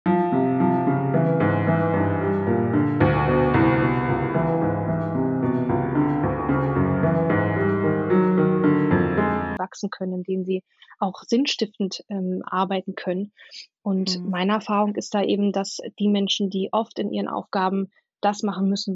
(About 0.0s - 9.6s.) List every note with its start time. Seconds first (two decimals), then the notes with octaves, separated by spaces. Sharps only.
0.06 F3
0.32 C3
0.60 F3
0.87 C#3
1.14 E3
1.40 G#2
1.67 E3
1.93 G2
2.21 G3
2.47 A#2
2.73 D3
3.00 D2
3.27 B2
3.54 C2
3.82 B2
4.08 C#2
4.34 E3
4.61 G#2
4.88 E3
5.15 C3
5.43 B2
5.69 C#2
5.95 D3
6.23 D2
6.49 C#3
6.76 F#2
7.03 E3
7.30 G#2
7.56 G3
7.84 D#3
8.10 F#3
8.38 D#3
8.64 D3
8.91 F2
9.17 G#3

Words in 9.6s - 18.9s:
wachsen können, in denen sie auch sinnstiftend ähm, arbeiten können. Und mhm. meine Erfahrung ist da eben, dass die Menschen, die oft in ihren Aufgaben das machen müssen,